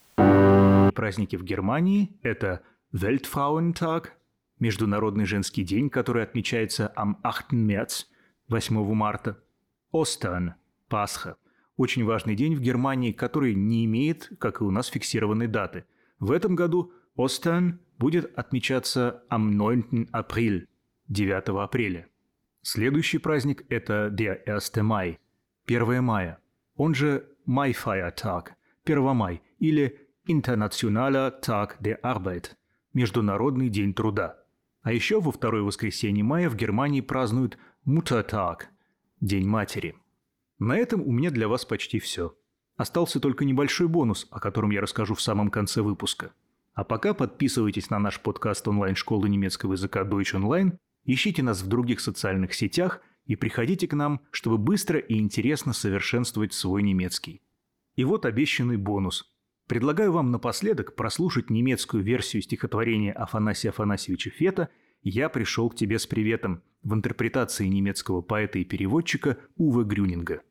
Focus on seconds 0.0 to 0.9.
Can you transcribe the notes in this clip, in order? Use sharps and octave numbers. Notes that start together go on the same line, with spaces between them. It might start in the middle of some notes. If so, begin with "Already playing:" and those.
G2 B2 G3 B3 D4 F#4